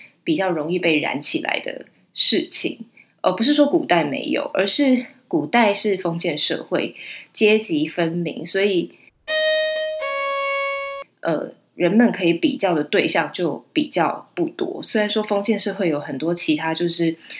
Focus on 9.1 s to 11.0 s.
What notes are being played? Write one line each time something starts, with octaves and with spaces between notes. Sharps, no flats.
D#5
C#5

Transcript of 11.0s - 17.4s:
呃。人们可以比较的对象就比较不多。虽然说封建社会有很多其他就是